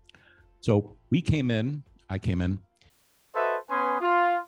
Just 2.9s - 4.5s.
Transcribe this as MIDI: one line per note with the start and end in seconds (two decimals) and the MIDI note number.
3.34 3.56 66
3.34 3.56 69
3.34 3.56 71
3.34 3.56 72
3.34 3.56 75
3.34 3.56 76
3.70 4.00 59
3.70 4.00 61
3.70 4.00 71
3.70 4.00 80
3.70 4.00 84
3.70 4.00 87
4.00 4.39 65